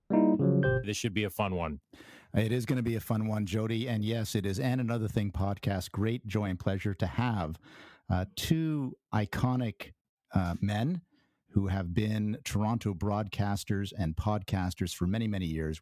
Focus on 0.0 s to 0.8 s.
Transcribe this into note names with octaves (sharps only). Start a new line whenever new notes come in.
G3 A#3 D#4 E4
C#3 F3 F#3
G1 B2 G4 C5 G6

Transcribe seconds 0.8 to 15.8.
This should be a fun one. It is going to be a fun one, Jodie. And yes, it is. And another thing podcast. Great joy and pleasure to have uh, two iconic uh, men who have been Toronto broadcasters and podcasters for many, many years.